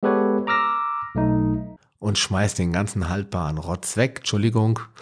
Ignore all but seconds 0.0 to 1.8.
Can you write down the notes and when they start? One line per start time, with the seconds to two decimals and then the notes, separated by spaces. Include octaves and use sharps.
0.03 G#3 B3 G4 A4 B4 C#5
0.47 A#5 D6 E6 F6 A#6
1.15 B1 A3 D#4